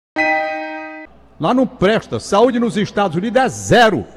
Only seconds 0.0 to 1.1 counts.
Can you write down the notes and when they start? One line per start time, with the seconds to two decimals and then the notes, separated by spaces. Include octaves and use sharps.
0.16 D#4 G5 B6 D#7